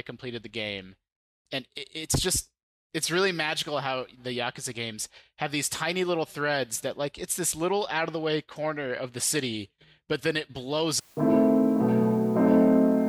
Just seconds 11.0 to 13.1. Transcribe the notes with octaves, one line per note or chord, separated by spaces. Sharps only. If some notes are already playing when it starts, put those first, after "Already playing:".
D#3 A3 C4 E4
B2 F#3 A3
F#3 A3 C4 D#4